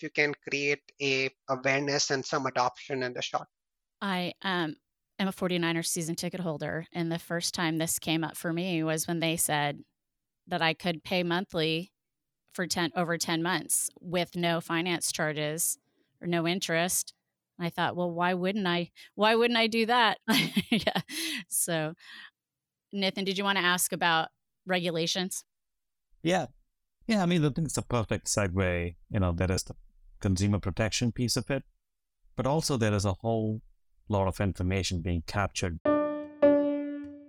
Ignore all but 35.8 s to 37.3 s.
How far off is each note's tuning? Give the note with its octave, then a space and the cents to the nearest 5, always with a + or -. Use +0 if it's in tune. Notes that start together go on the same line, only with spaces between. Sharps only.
D4 +20
D4 -30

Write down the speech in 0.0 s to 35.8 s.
you can create a awareness and some adoption in the short. I um am a 49ers season ticket holder. And the first time this came up for me was when they said that I could pay monthly for 10 over 10 months with no finance charges or no interest. I thought, well, why wouldn't I? Why wouldn't I do that? yeah. So, Nathan, did you want to ask about regulations? Yeah. Yeah. I mean, I think it's a perfect segue. You know, there is the consumer protection piece of it, but also there is a whole lot of information being captured